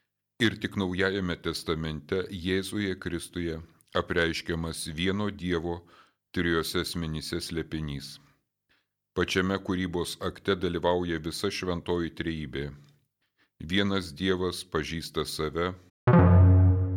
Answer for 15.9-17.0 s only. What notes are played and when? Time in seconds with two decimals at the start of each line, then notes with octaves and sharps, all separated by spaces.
16.07 B2
16.13 F3
16.19 F#2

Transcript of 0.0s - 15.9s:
Ir tik Naujajame testamente Jėzuje Kristuje apreiškiamas vieno Dievo trijose asmenyse slėpinys. Pačiame kūrybos akte dalyvauja visa šventoji trejybė. Vienas Dievas pažįsta save,